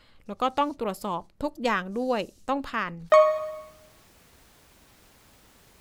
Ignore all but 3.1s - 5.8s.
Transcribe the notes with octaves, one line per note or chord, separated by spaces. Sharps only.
D#5 C#6